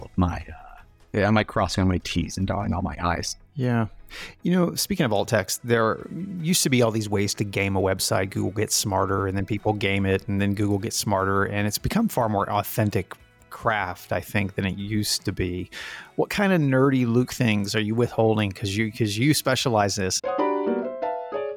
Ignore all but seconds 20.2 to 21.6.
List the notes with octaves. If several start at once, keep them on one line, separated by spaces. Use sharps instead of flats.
C5 C#5 F#5 D#6
D4 F#4 G4 D5 A#5 B5
G3 A#3 B3 F#4 D5
C5 E5
B4 E5 F5 A5
G#4 C#5 D5